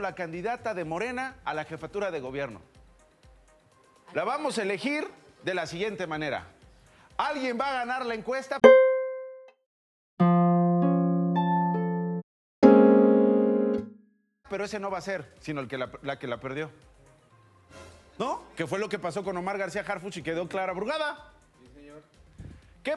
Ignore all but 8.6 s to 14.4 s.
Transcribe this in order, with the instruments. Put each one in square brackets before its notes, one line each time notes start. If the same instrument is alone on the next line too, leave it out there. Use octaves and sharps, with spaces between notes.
[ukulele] C5
[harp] F3
C#4
A5
A4
[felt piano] G#3 A#3 C4 C#4 G#4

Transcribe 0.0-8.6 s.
o la candidata de Morena a la jefatura de gobierno? La vamos a elegir de la siguiente manera. Alguien va a ganar la encuesta,